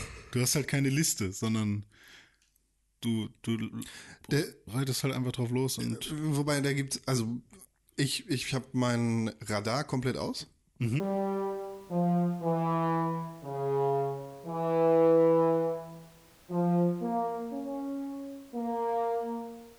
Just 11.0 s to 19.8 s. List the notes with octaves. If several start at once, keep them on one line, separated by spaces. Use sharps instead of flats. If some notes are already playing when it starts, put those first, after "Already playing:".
Already playing: G3
F3
E3
C#3
E3
F3
A#3
C#4
A#3